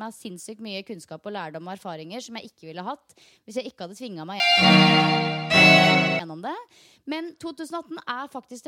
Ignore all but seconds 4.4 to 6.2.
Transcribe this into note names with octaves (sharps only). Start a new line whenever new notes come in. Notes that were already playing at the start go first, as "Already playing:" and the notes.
Already playing: F5 G5
D#3 F#3 A#3
C3 D#3 F#3 E5 F#5